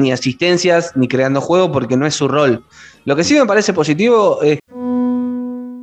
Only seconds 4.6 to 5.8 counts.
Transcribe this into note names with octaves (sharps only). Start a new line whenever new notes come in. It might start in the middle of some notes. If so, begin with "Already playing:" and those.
B3